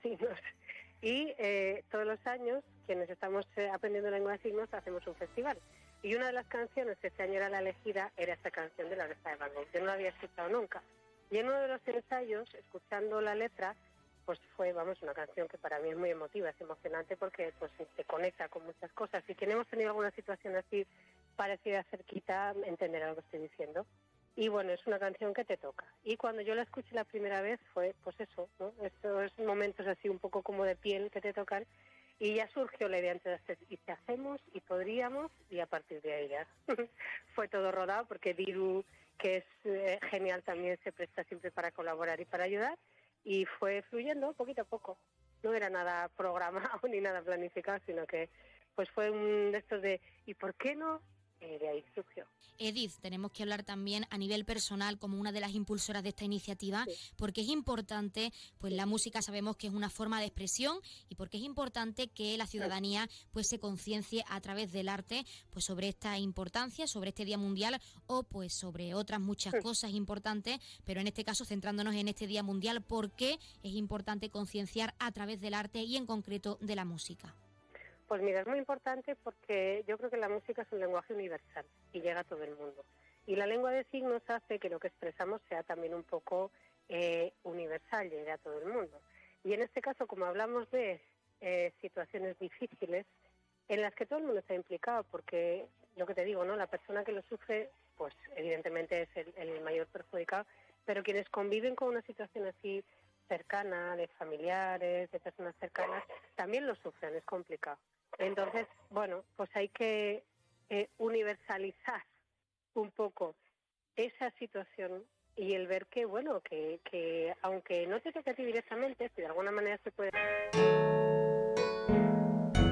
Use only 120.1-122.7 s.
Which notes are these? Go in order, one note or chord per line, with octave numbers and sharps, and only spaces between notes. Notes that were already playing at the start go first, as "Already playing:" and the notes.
G#4 C5 D#5
D#3 F#3 A3
F#4 B4
E3 G#3 A#3
G1 E2 D#3 F#3 F#5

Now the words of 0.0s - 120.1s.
signos. Y eh, todos los años, quienes estamos eh, aprendiendo lengua de signos, hacemos un festival. Y una de las canciones que este año era la elegida era esta canción de la oreja de Van Gogh. Yo no la había escuchado nunca. Y en uno de los ensayos, escuchando la letra, pues fue, vamos, una canción que para mí es muy emotiva, es emocionante porque pues te conecta con muchas cosas. Y quien hemos tenido alguna situación así parecida cerquita, entenderá lo que estoy diciendo. Y bueno, es una canción que te toca. Y cuando yo la escuché la primera vez fue, pues eso, ¿no? Estos momentos así un poco como de piel que te tocan. Y ya surgió la idea entonces, y te hacemos, y podríamos, y a partir de ahí ya fue todo rodado, porque Diru, que es eh, genial, también se presta siempre para colaborar y para ayudar, y fue fluyendo poquito a poco. No era nada programado ni nada planificado, sino que pues fue un de estos de, ¿y por qué no? Y de ahí surgió. Edith, tenemos que hablar también a nivel personal como una de las impulsoras de esta iniciativa, porque es importante, pues la música sabemos que es una forma de expresión y porque es importante que la ciudadanía pues se conciencie a través del arte pues sobre esta importancia, sobre este Día Mundial o pues sobre otras muchas cosas importantes, pero en este caso centrándonos en este Día Mundial, ¿por qué es importante concienciar a través del arte y en concreto de la música? Pues mira, es muy importante porque yo creo que la música es un lenguaje universal y llega a todo el mundo. Y la lengua de signos hace que lo que expresamos sea también un poco eh, universal, llegue a todo el mundo. Y en este caso, como hablamos de eh, situaciones difíciles en las que todo el mundo está implicado, porque lo que te digo, ¿no? La persona que lo sufre, pues evidentemente es el, el mayor perjudicado, pero quienes conviven con una situación así cercana, de familiares, de personas cercanas, también lo sufren, es complicado. Entonces, bueno, pues hay que eh, universalizar un poco esa situación y el ver que, bueno, que, que aunque no te toque a ti directamente, si de alguna manera se puede